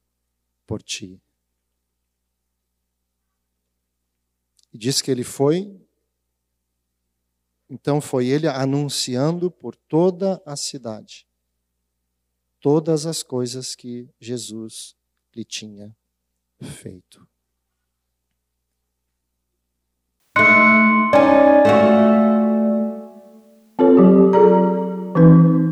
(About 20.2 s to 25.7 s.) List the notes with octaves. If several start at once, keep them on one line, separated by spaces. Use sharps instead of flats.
A3 D#4 C6 F#6 C#7
C#4 D#4 D5 G#5
A3 F4 F#4
C4 F4 A4 B4 C#5
F#3 G4
F4 G#4 A4 D5 A#5
E3 C4 D#4 B4